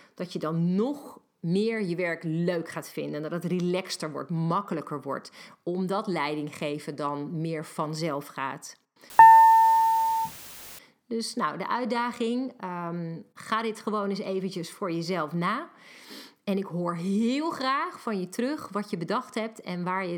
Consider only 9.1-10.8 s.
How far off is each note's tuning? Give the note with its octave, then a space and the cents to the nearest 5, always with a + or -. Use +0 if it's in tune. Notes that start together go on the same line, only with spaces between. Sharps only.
A5 +35